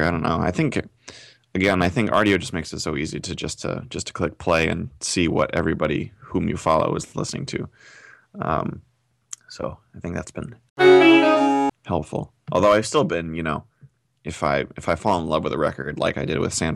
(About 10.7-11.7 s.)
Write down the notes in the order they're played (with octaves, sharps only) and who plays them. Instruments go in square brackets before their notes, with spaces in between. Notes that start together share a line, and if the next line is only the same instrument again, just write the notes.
[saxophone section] C#3 F#4
E4
C#3
D#4
C#3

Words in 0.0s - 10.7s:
I don't know. I think, again, I think Rdio just makes it so easy to just to just to click play and see what everybody whom you follow is listening to. Um, so I think that's been